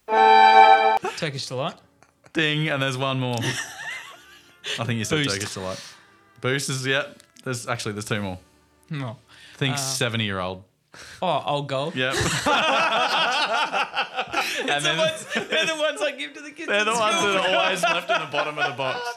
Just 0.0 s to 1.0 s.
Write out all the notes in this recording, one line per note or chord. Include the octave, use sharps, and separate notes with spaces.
A3 G5